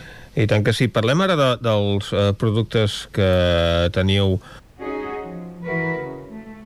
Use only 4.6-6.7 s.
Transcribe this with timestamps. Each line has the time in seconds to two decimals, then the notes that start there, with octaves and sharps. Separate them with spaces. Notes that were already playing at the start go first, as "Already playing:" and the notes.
4.81 C#4 D#4 F#4 G#4
5.21 F3
5.64 E3 E4 F#4 A#4 B4
5.97 C#3
6.29 A3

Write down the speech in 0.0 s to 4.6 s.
I tant que sí. Parlem ara de, dels eh, productes que teniu